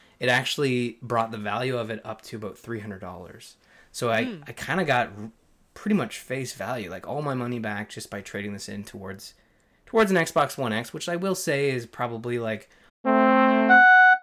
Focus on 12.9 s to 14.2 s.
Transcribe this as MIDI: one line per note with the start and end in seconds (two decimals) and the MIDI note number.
13.05 13.76 57
13.05 13.76 60
13.69 14.13 78